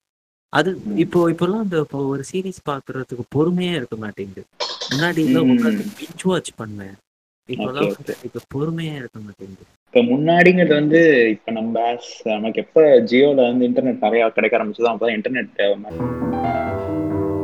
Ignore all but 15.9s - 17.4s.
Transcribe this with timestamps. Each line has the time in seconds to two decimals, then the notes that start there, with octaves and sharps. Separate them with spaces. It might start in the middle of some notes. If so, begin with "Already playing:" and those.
Already playing: E2
16.00 B2
16.22 E2
16.33 G5
16.44 B2 F5
16.54 E5
16.66 G2
16.88 D#3
17.10 G2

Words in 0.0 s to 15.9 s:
அது இப்போ இப்போல்லாம் இந்த இப்போ ஒரு சீரீஸ் பாக்குறதுக்கு பொறுமையே இருக்க மாட்டேங்குது. முன்னாடி உட்காந்து பிஞ்ச் வாட்ச் பண்ணேன் இப்ப பொறுமையே இருக்க மாட்டேங்குது. இப்போ முன்னாடிங்கிறது வந்து இப்போ நம்ம நமக்கு எப்போ ஜியோவில் வந்து இன்டர்நெட் நிறையா கிடைக்க ஆரம்பிச்சதோ அப்போ இன்டர்நெட்